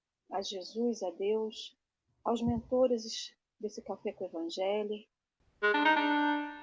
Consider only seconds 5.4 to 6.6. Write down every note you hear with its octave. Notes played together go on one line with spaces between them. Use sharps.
G#3
D4
D#4
D4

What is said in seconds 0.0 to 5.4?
a Jesus, a Deus, aos mentores desse café com o Evangelho,